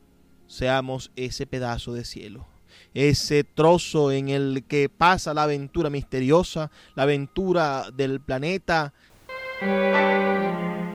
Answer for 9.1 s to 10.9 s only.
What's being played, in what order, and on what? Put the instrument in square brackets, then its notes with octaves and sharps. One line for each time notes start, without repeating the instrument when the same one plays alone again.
[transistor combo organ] C5
[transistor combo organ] G3 [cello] B4 C#5
[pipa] C4 D4 G4
[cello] F3 G#3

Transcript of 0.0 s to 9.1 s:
Seamos ese pedazo de cielo, ese trozo en el que pasa la aventura misteriosa, la aventura del planeta